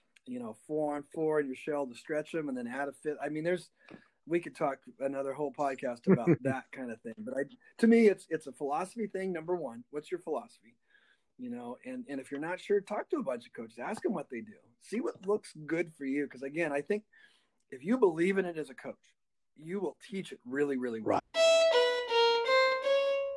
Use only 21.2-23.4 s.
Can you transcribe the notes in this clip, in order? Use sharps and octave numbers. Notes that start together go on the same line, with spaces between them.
E5
B4
A#4
C5
C#5